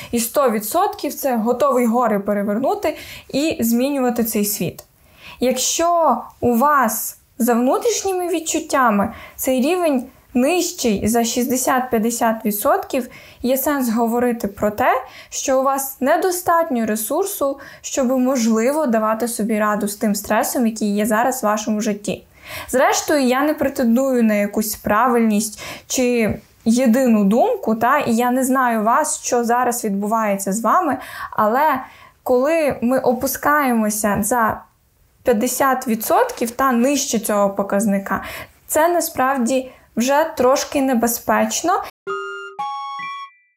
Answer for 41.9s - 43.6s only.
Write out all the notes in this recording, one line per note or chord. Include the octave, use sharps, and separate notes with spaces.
G4 D#6 F6
G#5 C#6
B6 D7